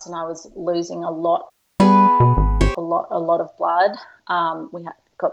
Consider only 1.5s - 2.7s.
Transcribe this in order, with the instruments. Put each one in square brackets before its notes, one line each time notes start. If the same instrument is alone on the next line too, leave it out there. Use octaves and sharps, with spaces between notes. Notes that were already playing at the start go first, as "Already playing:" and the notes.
[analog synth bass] G3 [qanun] B3 G#4 B4
[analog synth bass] B2
G#1
[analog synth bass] G#1 [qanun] G4 C5 C#5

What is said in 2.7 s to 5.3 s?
a lot, a lot of blood. Um, we had, got